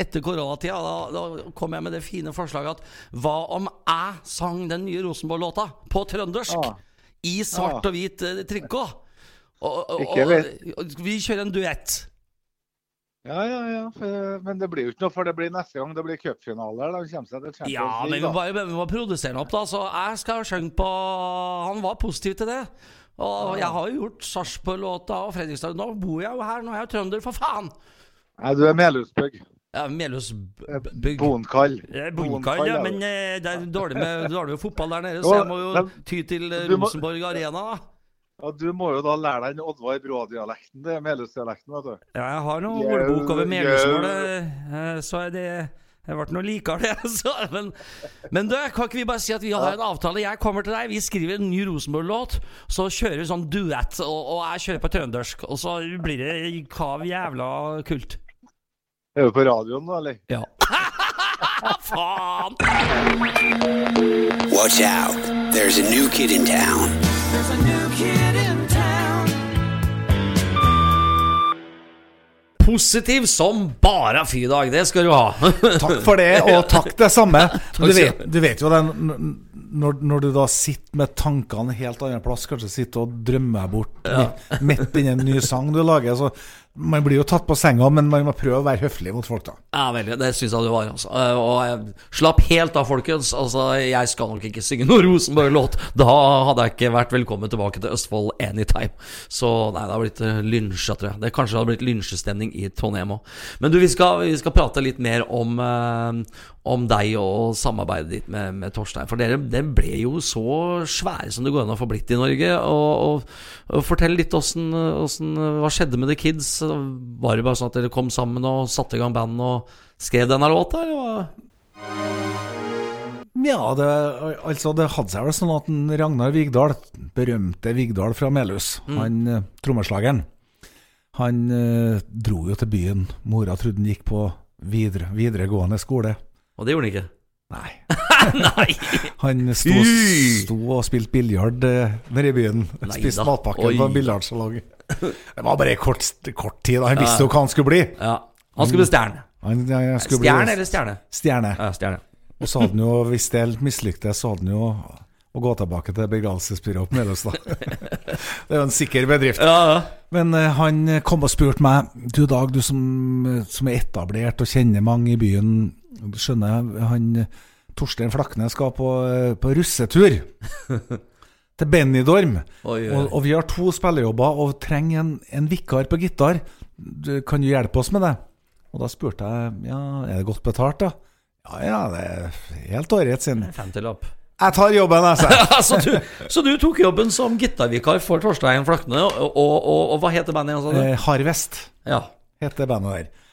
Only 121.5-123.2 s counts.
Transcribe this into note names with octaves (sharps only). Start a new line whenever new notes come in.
G#2 G3 D#4 F#5 C6 D#6
A#2 G#4 A#4
B2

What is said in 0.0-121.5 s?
Etter koronatida. Da, da kom jeg med det fine forslaget at hva om jeg sang den nye Rosenborg-låta på trøndersk? Ah. I svart Ah. og hvit eh, trikot. Og, og, og, og vi kjører en duett. Ja, ja, ja. Men det blir jo ikke noe, for det blir neste gang. Det blir cupfinaler. Da kommer seg til Champions Ja, men vi må bare vi må produsere den opp, da. Så jeg skal synge på Han var positiv til det. Og jeg har jo gjort Sarpsborg-låta og Fredrikstad. Nå bor jeg jo her, nå er jeg jo trønder, for faen! Nei, du er Melhusbygg. Ja, Melhusbygg. Bonkall. Eh, Bonkall, ja, men eh, det er dårlig med, dårlig med fotball der nede, så jeg må jo ty til eh, Rosenborg Arena, da. Ja, du må jo da lære deg den Oddvar Brå-dialekten. Det er Melhus-dialekten, vet du. Ja, jeg har noe ordbok over Melhusmålet, jau. eh, så er det jeg ble noe likere, det. Så, men, men du, kan ikke vi bare si at vi har en avtale? Jeg kommer til deg, vi skriver en ny Rosenborg-låt, så kjører vi sånn duett, og, og jeg kjører på trøndersk, og så blir det kav jævla kult. Er du på radioen nå, eller? Ja. Faen! Watch out. There's a new kid in town. There's a new kid Positiv som bare fy, Dag. Det skal du ha. Takk for det, og takk det samme. Du vet, du vet jo den når, når du da sitter med tankene en helt annen plass, kanskje sitter og drømmer bort ja. midt inni en ny sang du lager, så man blir jo tatt på senga, men man må prøve å være høflig mot folk, da. Ja, veldig. Det syns jeg du var. Altså. Eh, Og jeg slapp helt av, folkens. Altså, jeg skal nok ikke synge noen Rosenborg-låt. Da hadde jeg ikke vært velkommen tilbake til Østfold anytime. Så nei, det har blitt eh, lynsja, tror jeg. Det kanskje hadde blitt lynsjestemning i Trondheim òg. Men du, vi skal, vi skal prate litt mer om, eh, om deg og samarbeidet ditt med, med Torstein. For dere, dere ble jo så svære som det går an å få blitt i Norge. Og, og, og Fortell litt åssen, Hva skjedde med The Kids? Var det bare sånn at dere kom sammen og satte i gang bandet og skrev denne låta, eller?